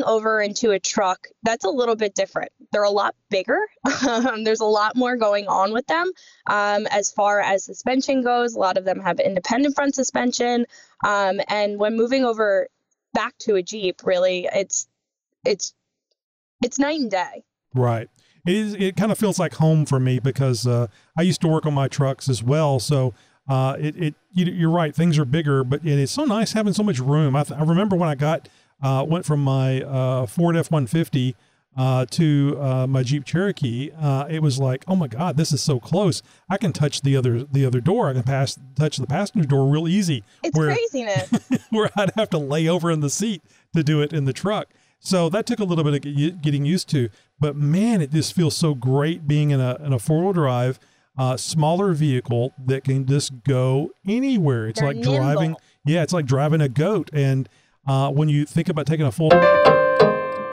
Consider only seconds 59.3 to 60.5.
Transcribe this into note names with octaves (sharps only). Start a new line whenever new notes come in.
F3 C4 F4 C5
D5
D5
D#3 G3 C4 D#4 C5
D#3 G#3 B3